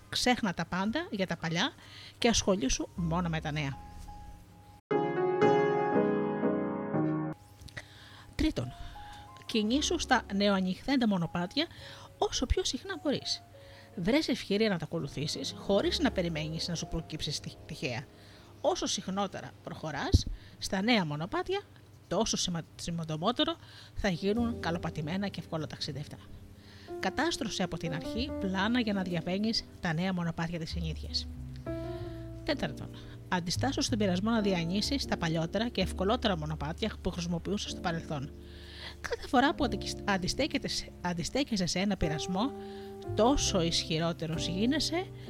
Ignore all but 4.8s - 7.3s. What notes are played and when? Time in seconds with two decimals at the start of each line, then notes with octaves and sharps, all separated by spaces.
4.91 D#2 C#3 F3 G#4
5.16 F#4
5.41 D#2 C#3 F3 G#4
5.92 F#2 D#3 G#3 B3
6.42 F#2 D#3 G#3 B3
6.93 D#2 D#3 F#3